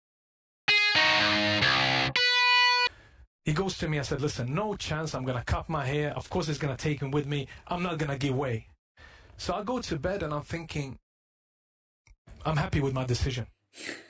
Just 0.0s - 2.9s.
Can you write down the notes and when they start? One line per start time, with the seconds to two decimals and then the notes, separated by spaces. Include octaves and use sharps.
0.69 G#4
0.96 D#4 F#4
1.20 G#2
1.62 C2
2.16 B4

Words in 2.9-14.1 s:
He goes to me. I said, "Listen, no chance. I'm gonna cut my hair. Of course, it's gonna take him with me. I'm not gonna give way." So I go to bed and I'm thinking, I'm happy with my decision.